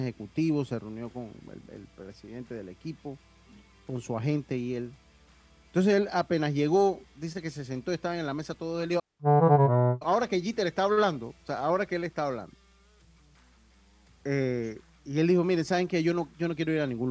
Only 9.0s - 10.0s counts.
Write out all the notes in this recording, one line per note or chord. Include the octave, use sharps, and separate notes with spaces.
D3
E3
D3
C#3
B2